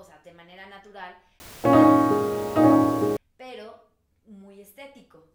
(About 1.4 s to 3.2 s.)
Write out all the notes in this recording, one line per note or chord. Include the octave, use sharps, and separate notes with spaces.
A#2 C#4
D#4
C#4
G#3
A#2 D#4
C#4
D#4
G#3